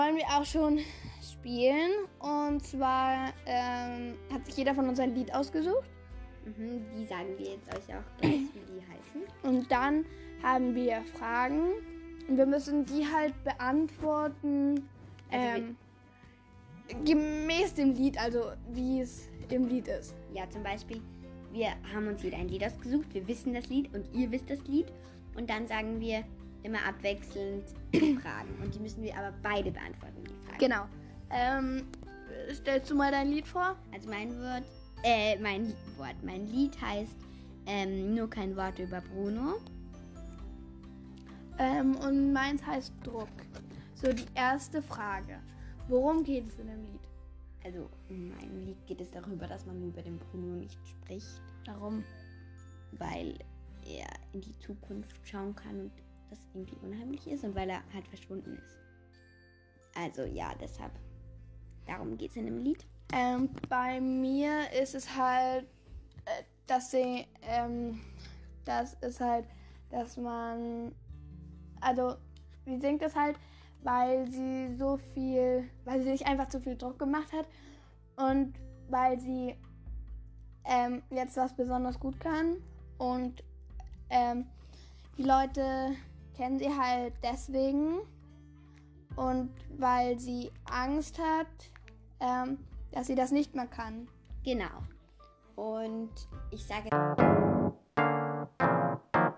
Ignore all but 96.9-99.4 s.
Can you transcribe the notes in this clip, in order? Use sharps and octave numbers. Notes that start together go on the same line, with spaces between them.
D3 F3
G1 E2 G#2 E3 F4 E5
D3 A#3 C#4 F5
A#2 C#3 E3 F3 C4
D#3 F3 F#3 A#3